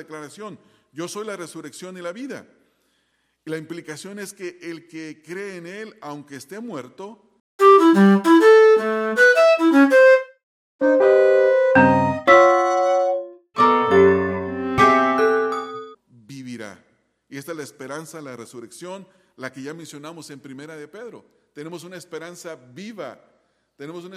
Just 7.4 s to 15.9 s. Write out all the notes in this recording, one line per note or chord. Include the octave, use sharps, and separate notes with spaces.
G4
E4
G3
E4
A4
A3
B4
E5
E4
C#4
C5
D4 D#4 C5
G4 B4 D#5
G2 C#3 C4 D#5 A#5
F4 C#5 F#5 C#6 E6 B6
B2 A4 A#4 D5 C#6
F#2 G4 A6
C4
B2 G4 G#4 E5 G6 B6 C#7
A4 F#6
D#6